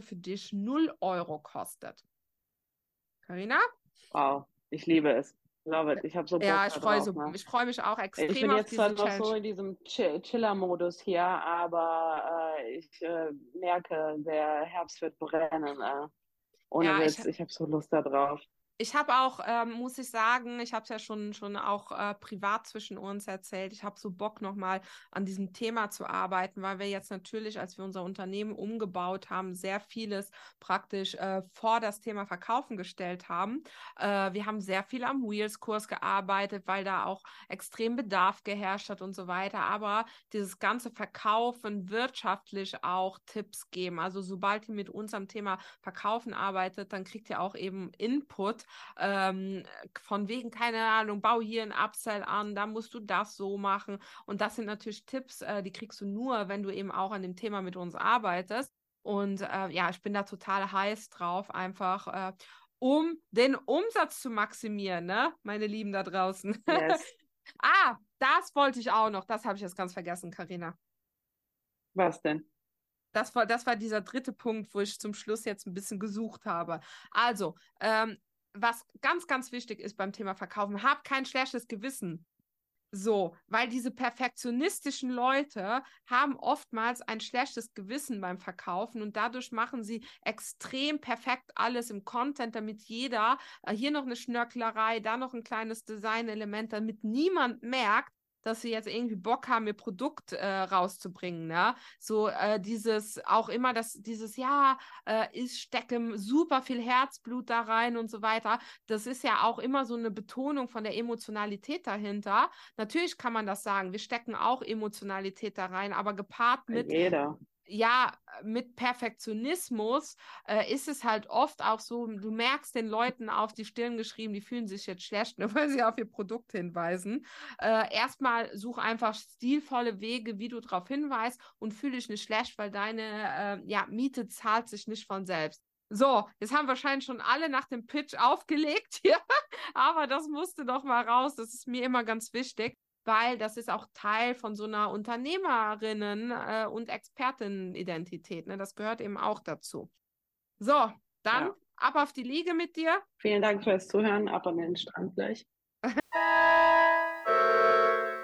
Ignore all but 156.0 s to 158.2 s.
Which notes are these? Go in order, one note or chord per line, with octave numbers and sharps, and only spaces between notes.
E4 D#5 E5 G#5 A#5 B5
A3 F#4 A#4 C5 C#5 E5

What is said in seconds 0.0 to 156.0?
für dich 0 Euro kostet. Karina? Wow, ich liebe es. Love it. Ich habe so Bock Ja, ich freue so, ne? ich freu mich auch extrem Ich bin jetzt zwar noch so in diesem Chiller-Modus hier, aber äh, ich äh, merke, der Herbst wird brennen. Äh. Ohne ja, Witz, ich, ich habe so Lust da drauf. Ich habe auch, ähm, muss ich sagen, ich habe es ja schon schon auch äh, privat zwischen uns erzählt. Ich habe so Bock nochmal an diesem Thema zu arbeiten, weil wir jetzt natürlich, als wir unser Unternehmen umgebaut haben, sehr vieles praktisch äh, vor das Thema Verkaufen gestellt haben. Äh, wir haben sehr viel am Wheels-Kurs gearbeitet, weil da auch extrem Bedarf geherrscht hat und so weiter. Aber dieses ganze Verkaufen wirtschaftlich auch Tipps geben. Also sobald ihr mit uns am Thema Verkaufen arbeitet, dann kriegt ihr auch eben Input ähm, von wegen, keine Ahnung, bau hier ein Upsell an, da musst du das so machen. Und das sind natürlich Tipps, äh, die kriegst du nur, wenn du eben auch an dem Thema mit uns arbeitest. Und äh, ja, ich bin da total heiß drauf, einfach äh, um den Umsatz zu maximieren, ne, meine Lieben da draußen. Yes. ah, das wollte ich auch noch. Das habe ich jetzt ganz vergessen, Karina. Was denn? Das war, das war dieser dritte Punkt, wo ich zum Schluss jetzt ein bisschen gesucht habe. Also, ähm, was ganz, ganz wichtig ist beim Thema Verkaufen, hab kein schlechtes Gewissen. So, weil diese perfektionistischen Leute haben oftmals ein schlechtes Gewissen beim Verkaufen und dadurch machen sie extrem perfekt alles im Content, damit jeder, äh, hier noch eine Schnörklerei, da noch ein kleines Designelement, damit niemand merkt, dass sie jetzt irgendwie Bock haben, ihr Produkt äh, rauszubringen, ne? So äh, dieses auch immer das dieses ja, äh, ich stecke super viel Herzblut da rein und so weiter. Das ist ja auch immer so eine Betonung von der Emotionalität dahinter. Natürlich kann man das sagen, wir stecken auch Emotionalität da rein, aber gepaart mit Jeder ja, mit Perfektionismus äh, ist es halt oft auch so, du merkst den Leuten auf die Stirn geschrieben, die fühlen sich jetzt schlecht, nur weil sie auf ihr Produkt hinweisen. Äh, erstmal such einfach stilvolle Wege, wie du darauf hinweist und fühle dich nicht schlecht, weil deine äh, ja, Miete zahlt sich nicht von selbst. So, jetzt haben wahrscheinlich schon alle nach dem Pitch aufgelegt hier, aber das musste doch mal raus. Das ist mir immer ganz wichtig weil das ist auch Teil von so einer Unternehmerinnen- äh, und Expertinnen-Identität. Ne? Das gehört eben auch dazu. So, dann ja. ab auf die Liege mit dir. Vielen Dank fürs Zuhören. Ab an den Strand gleich.